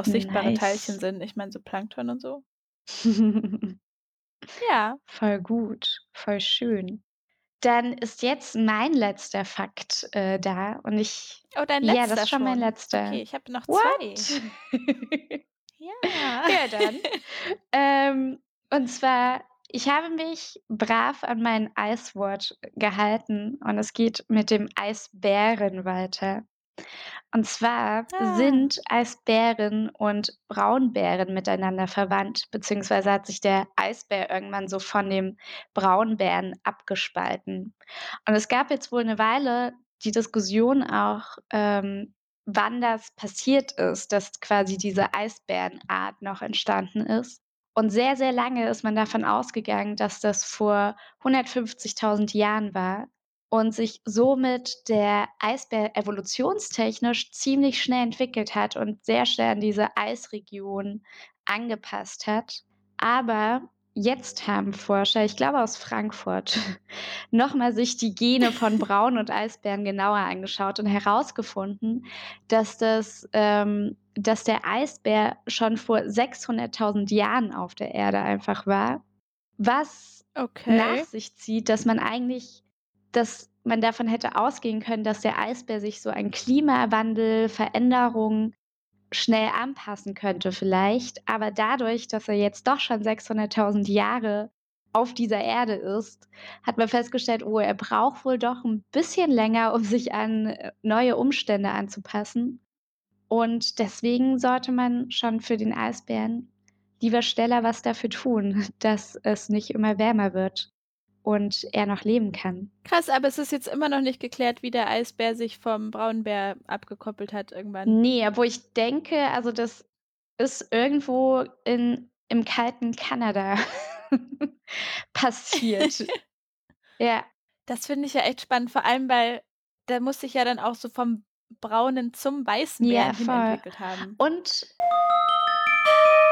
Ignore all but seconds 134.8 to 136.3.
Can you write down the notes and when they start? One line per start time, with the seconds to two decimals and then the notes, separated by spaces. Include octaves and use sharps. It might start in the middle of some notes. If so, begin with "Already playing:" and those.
Already playing: F5
134.91 D#6
135.10 E6
135.29 G7
135.47 A6
135.67 D7
135.85 D#5 D6
136.05 D#7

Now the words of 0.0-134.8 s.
sichtbare Nice. Teilchen sind. Ich meine, so Plankton und so. Ja. Voll gut, voll schön. Dann ist jetzt mein letzter Fakt äh, da und ich. Oh, dein Ja, letzter das ist schon mein letzter. Okay, ich habe noch zwei. What? Ja. Ja, dann. ähm, und zwar, ich habe mich brav an meinen Eiswort gehalten und es geht mit dem Eisbären weiter. Und zwar Ah. sind Eisbären und Braunbären miteinander verwandt, beziehungsweise hat sich der Eisbär irgendwann so von dem Braunbären abgespalten. Und es gab jetzt wohl eine Weile die Diskussion auch, ähm, wann das passiert ist, dass quasi diese Eisbärenart noch entstanden ist. Und sehr, sehr lange ist man davon ausgegangen, dass das vor 150.000 Jahren war und sich somit der Eisbär evolutionstechnisch ziemlich schnell entwickelt hat und sehr schnell an diese Eisregion angepasst hat. Aber jetzt haben Forscher, ich glaube aus Frankfurt, nochmal sich die Gene von Braun und Eisbären genauer angeschaut und herausgefunden, dass das, ähm, dass der Eisbär schon vor 600.000 Jahren auf der Erde einfach war, was Okay. nach sich zieht, dass man eigentlich, dass man davon hätte ausgehen können, dass der Eisbär sich so an Klimawandel, Veränderungen schnell anpassen könnte vielleicht. Aber dadurch, dass er jetzt doch schon 600.000 Jahre auf dieser Erde ist, hat man festgestellt, oh, er braucht wohl doch ein bisschen länger, um sich an äh, neue Umstände anzupassen. Und deswegen sollte man schon für den Eisbären lieber schneller was dafür tun, dass es nicht immer wärmer wird und er noch leben kann. Krass, aber es ist jetzt immer noch nicht geklärt, wie der Eisbär sich vom Braunbär abgekoppelt hat irgendwann. Nee, wo ich denke, also das ist irgendwo in, im kalten Kanada passiert. ja. Das finde ich ja echt spannend, vor allem, weil da muss sich ja dann auch so vom braunen zum weißen Bären ja, entwickelt haben. Und